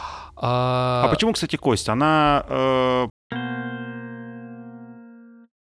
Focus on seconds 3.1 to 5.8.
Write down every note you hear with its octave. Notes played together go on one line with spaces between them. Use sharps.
B2 A#3 C5